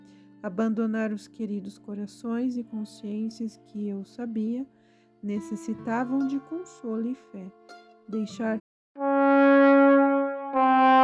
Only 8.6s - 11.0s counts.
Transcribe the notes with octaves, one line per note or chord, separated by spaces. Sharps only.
C#4
C4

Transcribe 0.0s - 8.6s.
Abandonar os queridos corações e consciências que eu sabia necessitavam de consolo e fé. Deixar